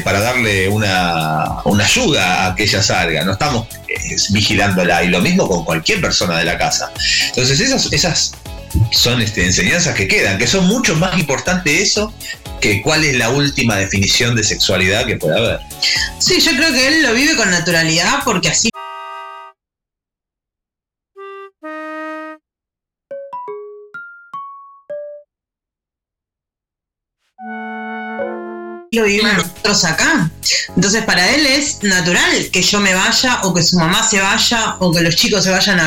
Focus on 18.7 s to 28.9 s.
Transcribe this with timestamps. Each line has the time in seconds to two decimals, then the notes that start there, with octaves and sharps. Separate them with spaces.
18.74 G4 E5 A#5 D#6
21.16 G4
21.62 D#4
23.11 C#5
23.33 B5
23.48 G#4
23.94 F6
24.34 C#6
24.90 D5
27.40 A3 F#5
28.19 F4 B4 C#5